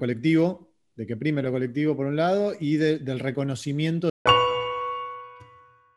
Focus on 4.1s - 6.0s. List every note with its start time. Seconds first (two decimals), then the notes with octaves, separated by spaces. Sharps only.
4.26 B4 C#6 F7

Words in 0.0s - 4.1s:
colectivo de que prime lo colectivo por un lado y del reconocimiento